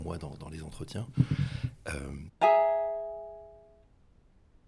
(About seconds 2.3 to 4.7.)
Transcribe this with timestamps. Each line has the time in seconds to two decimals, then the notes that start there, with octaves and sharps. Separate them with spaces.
2.41 G#4 E5 G#5 A#5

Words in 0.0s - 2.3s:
moi dans, les entretiens. Euh,